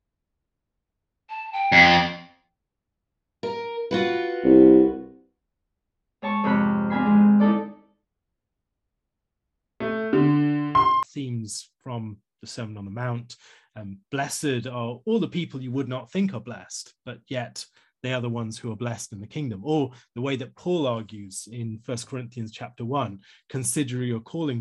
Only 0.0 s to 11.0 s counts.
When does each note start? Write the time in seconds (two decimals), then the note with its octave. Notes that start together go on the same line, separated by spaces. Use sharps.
1.30 A5
1.53 G5
1.72 F2
3.43 A#4
3.91 F4 F#4 B4
4.44 C2
6.22 G#2 C#5 A5 C#6
6.44 F2 G#2 C3 C#5 B5 F#6
6.90 C4 D4 F5 G#5 B5 C6
7.06 D#3 G#3
7.40 D#4 E4 A4 D5
9.80 A3
10.13 D3
10.75 C6